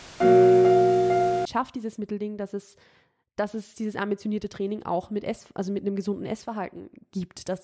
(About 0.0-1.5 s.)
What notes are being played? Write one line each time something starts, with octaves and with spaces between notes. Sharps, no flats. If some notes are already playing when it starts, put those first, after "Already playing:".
B2 F#3 A#3 F5
F5
F5